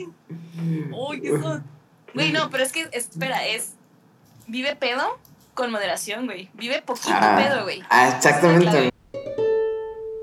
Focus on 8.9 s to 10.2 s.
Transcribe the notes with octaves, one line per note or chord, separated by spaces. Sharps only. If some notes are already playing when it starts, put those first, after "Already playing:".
C#5
D5
A4